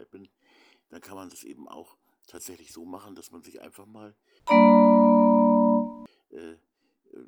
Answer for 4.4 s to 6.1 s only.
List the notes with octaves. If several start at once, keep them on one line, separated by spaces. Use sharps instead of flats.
G3 A#3 D4 D5 A#5 B5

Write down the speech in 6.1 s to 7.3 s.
äh, äh,